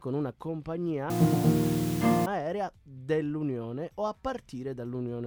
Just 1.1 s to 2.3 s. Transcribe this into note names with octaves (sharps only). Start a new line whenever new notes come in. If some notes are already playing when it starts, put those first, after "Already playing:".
Already playing: A#2 F3 B3 D#4
D#3
D3
D#2 D#3
F3 A#3 D4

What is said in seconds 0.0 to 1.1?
con una compagnia